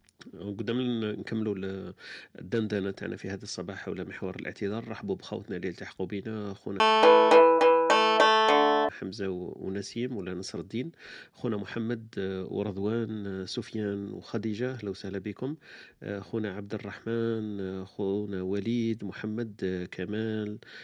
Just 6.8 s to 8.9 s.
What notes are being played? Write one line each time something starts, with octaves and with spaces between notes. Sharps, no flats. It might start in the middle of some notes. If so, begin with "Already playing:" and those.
Already playing: A3
E3
E3
E3
A3
A3
D3